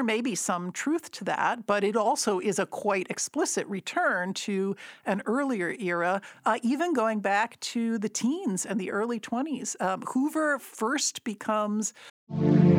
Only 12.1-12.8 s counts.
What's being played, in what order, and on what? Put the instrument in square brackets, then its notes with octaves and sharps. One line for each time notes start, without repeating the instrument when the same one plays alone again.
[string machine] G2 D3 F3 A3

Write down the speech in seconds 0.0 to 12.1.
may be some truth to that, but it also is a quite explicit return to an earlier era, uh, even going back to the teens and the early 20s. Um, Hoover first becomes